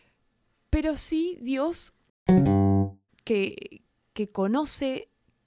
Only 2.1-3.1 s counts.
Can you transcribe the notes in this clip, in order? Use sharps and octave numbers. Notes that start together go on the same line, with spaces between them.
F#3
C#3
G2